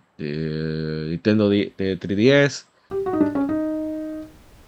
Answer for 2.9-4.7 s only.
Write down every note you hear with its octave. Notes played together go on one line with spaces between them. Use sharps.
G4
F#4
D#4
D4
C#4
D#4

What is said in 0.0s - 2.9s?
Nintendo de 3DS,